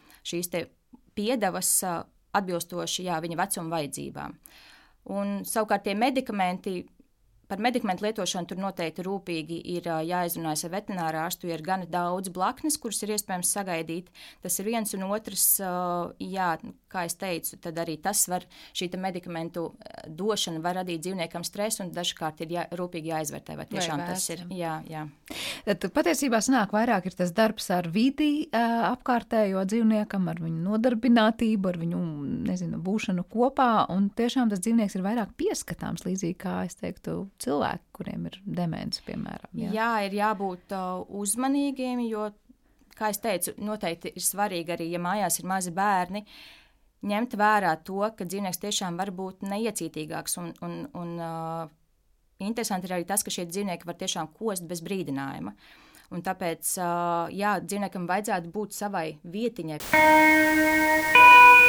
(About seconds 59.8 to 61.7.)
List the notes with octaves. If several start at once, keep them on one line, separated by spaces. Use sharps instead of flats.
D#4
B4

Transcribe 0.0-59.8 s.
šīs piedevas. Uh, atbilstoši jā, viņa vecuma vajadzībām. Un, savukārt tie medikamenti, par medikamentu lietošanu tur noteikti rūpīgi ir jāizrunājas ar veterināru ārstu, ir gan daudz blaknes, kuras ir iespējams sagaidīt. Tas ir viens un otrs, jā, kā jau teicu, tad arī tas var, šī medikamentu došana var radīt dzīvniekam stresu, un dažkārt ir jā, rūpīgi jāizvērtē, vai tiešām vai tas ir. Jā, jā. Tad patiesībā sanāk vairāk ir tas darbs ar vidi apkārtējo dzīvniekam, ar viņu nodarbinātību, ar viņu, nezinu, būšanu kopā, un tiešām tas dzīvnieks ir vairāk pieskatāms, līdzīgi kā es teiktu, cilvēki, kuriem ir demence, piemēram. Jā, jā ir jābūt uzmanīgiem, jo, kā jau teicu, noteikti ir svarīgi arī, ja mājās ir mazi bērni, ņemt vērā to, ka dzīvnieks tiešām var būt neiecītīgāks. Un, un, un, uh, interesanti ir arī tas, ka šie dzīvnieki var tiešām kost bez brīdinājuma. Uh, Un tāpēc, jā, dzīvniekam vajadzētu būt savai vietiņai.